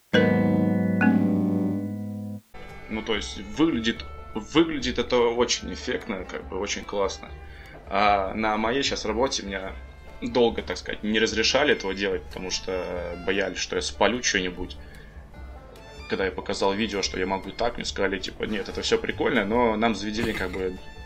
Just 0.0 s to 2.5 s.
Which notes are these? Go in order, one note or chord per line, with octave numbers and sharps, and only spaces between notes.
D#2 G#2 F#3 B3 A#4 B4 D#5
G2 A3 C4